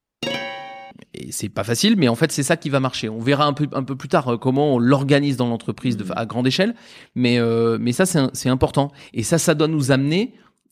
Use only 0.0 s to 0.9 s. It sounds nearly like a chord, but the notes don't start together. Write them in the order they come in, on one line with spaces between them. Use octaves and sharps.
A#5 C#5 B5 G5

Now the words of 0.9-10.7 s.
et c'est pas facile, mais en fait c'est ça qui va marcher. On verra un peu un peu plus tard euh, comment on l'organise dans l'entreprise Mhm. à grande échelle, mais euh, mais ça c'est important. Et ça ça doit nous amener